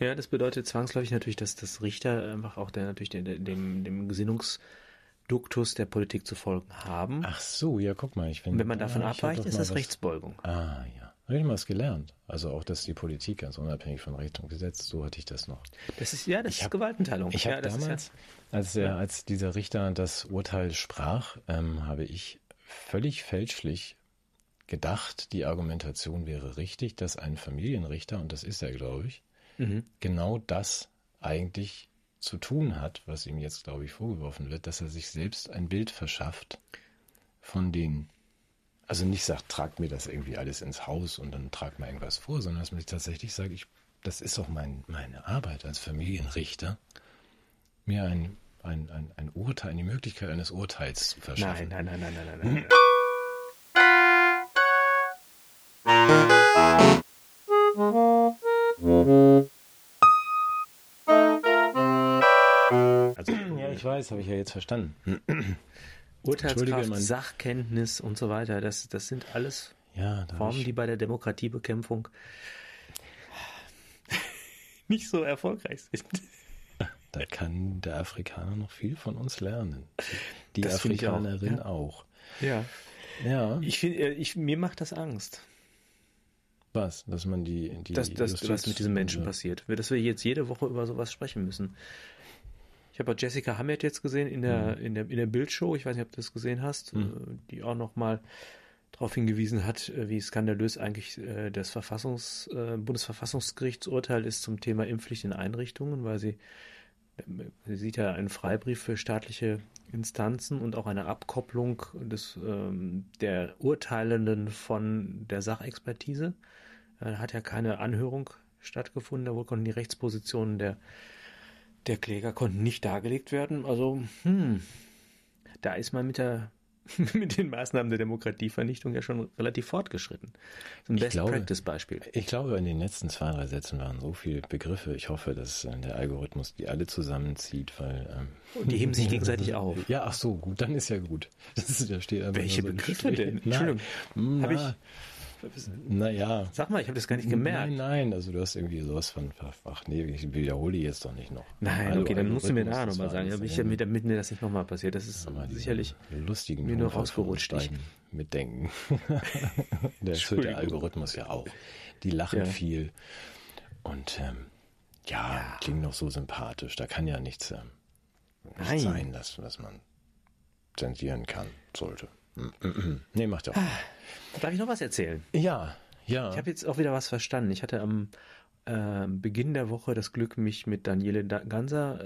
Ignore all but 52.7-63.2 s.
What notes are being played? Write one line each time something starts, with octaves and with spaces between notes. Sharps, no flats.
B4 C#6 D6
F4 F#5 B5
C#5 F#5
A#2 A#5
D#3 A#4
G#4 B4 G#5
E2 E5
C#3 F#3 A3
G#4
G#3
A#3
A#4
F2
C#3
D#6
A3 D#4
A3 F4 A#4
C3 C4
B4 C#5 D5 E5 G5
B2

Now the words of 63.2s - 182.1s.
Also Ja, ich weiß, habe ich ja jetzt verstanden. Urteilskraft, Sachkenntnis und so weiter, das, das sind alles Ja, Formen, die bei der Demokratiebekämpfung nicht so erfolgreich sind. da kann der Afrikaner noch viel von uns lernen. Die Das ich auch, Afrikanerin ja. auch. Ja. Ja. Ich finde, ich, mir macht das Angst. Was? Dass man die, die Das, das, was mit diesen Menschen passiert. Dass wir jetzt jede Woche über sowas sprechen müssen. Ich habe auch Jessica Hammett jetzt gesehen in der, in der, in der Bildshow. Ich weiß nicht, ob du das gesehen hast, äh, die auch nochmal darauf hingewiesen hat, äh, wie skandalös eigentlich äh, das Verfassungs, äh, Bundesverfassungsgerichtsurteil ist zum Thema Impfpflicht in Einrichtungen, weil sie sieht ja einen Freibrief für staatliche Instanzen und auch eine Abkopplung des, ähm, der Urteilenden von der Sachexpertise. Äh, hat ja keine Anhörung stattgefunden, da konnten die Rechtspositionen der, der Kläger konnten nicht dargelegt werden. Also, hm, da ist man mit der mit den Maßnahmen der Demokratievernichtung ja schon relativ fortgeschritten. So ein Ich glaube- Best-Practice-Beispiel. Ich glaube, in den letzten zwei, drei Sätzen waren so viele Begriffe. Ich hoffe, dass äh, der Algorithmus die alle zusammenzieht, weil. Ähm, Und die heben sich gegenseitig auf. Ja, ach so, gut, dann ist ja gut. Das ist, da steht Welche so Begriffe denn? Entschuldigung. Hab Na, ich- naja. Sag mal, ich habe das gar nicht gemerkt. Nein, nein, also du hast irgendwie sowas von, ach nee, ich wiederhole die jetzt doch nicht noch. Nein, Also okay, dann musst du mir da nochmal sagen, damit, ich, alles, damit, damit mir das nicht nochmal passiert. Das ist diese sicherlich lustigen mir nur rausgerutscht. mitdenken. der Algorithmus ja auch. Die lachen Ja. viel und ähm, ja, klingen noch so sympathisch. Da kann ja nichts, ähm, nichts sein, dass, was man zensieren kann, sollte. nee, macht auch. Darf ich noch was erzählen? Ja, ja. Ich habe jetzt auch wieder was verstanden. Ich hatte am äh, Beginn der Woche das Glück, mich mit Daniele Da- Ganser